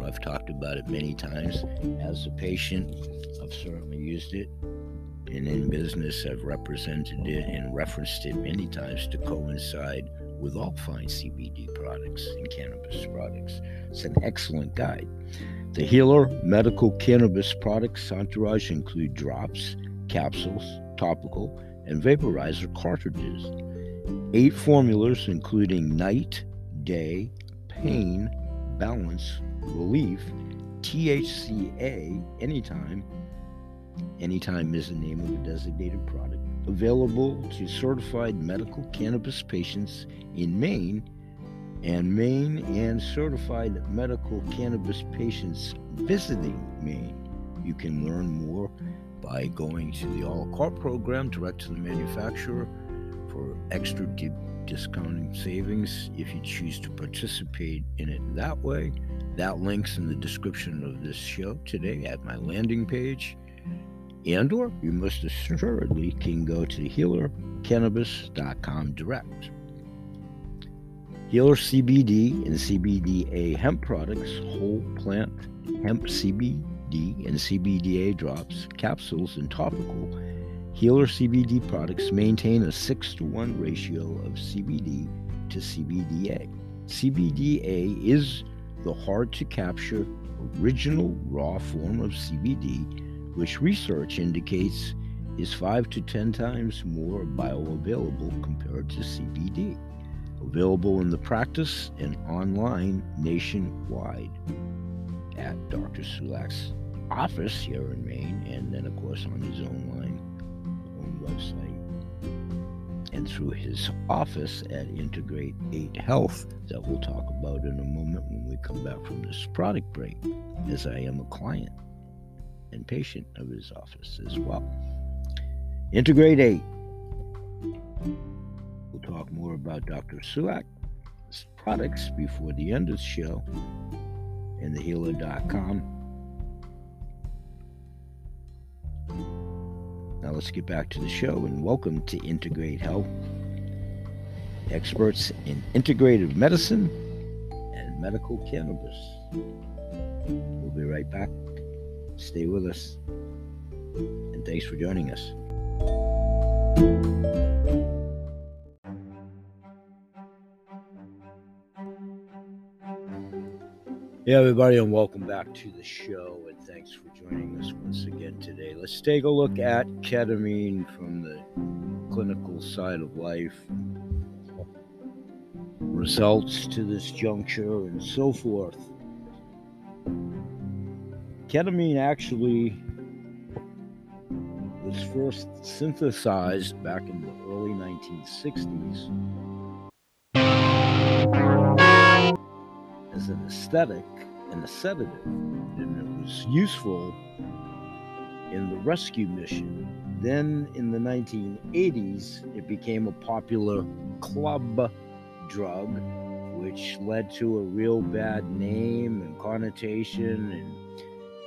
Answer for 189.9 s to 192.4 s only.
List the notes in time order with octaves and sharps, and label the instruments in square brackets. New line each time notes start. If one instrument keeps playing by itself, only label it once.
[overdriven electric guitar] D2 C3 [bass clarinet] G#2 [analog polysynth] C4
[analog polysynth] G2 C#3
[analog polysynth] F3 F#4 A#4 [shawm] C#5 [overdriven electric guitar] F5 B5